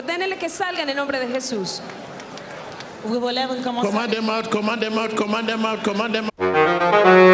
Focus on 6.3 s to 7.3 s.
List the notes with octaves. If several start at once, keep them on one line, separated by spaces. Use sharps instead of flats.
F#2
D#3
F3
F3
G#3
F#3